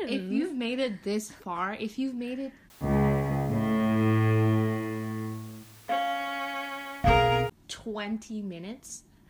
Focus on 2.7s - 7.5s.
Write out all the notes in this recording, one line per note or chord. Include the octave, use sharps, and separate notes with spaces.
C#2
A2
C#4 F5
B1 C4 G#4 A#4 F5